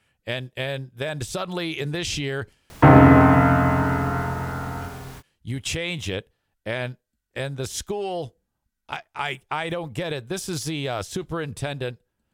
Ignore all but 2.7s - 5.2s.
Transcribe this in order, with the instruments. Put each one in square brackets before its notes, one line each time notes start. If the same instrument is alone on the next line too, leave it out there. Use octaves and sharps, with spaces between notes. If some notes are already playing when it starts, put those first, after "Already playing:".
[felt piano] F1 C#2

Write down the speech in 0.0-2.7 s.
and, and then suddenly in this year